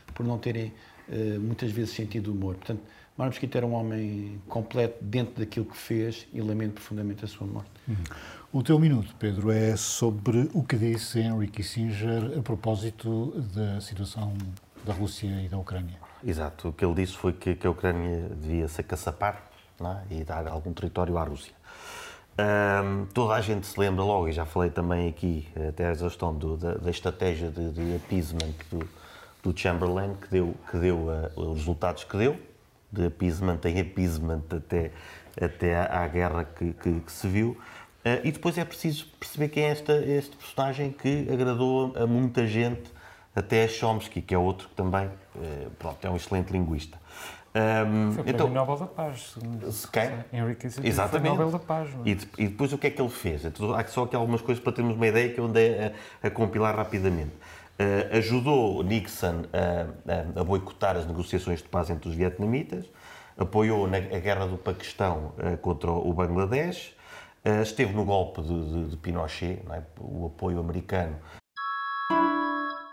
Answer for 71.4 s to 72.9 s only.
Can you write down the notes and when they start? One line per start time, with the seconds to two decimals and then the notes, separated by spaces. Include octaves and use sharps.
71.57 C#6 E6 G#6
72.10 D4 E4 B5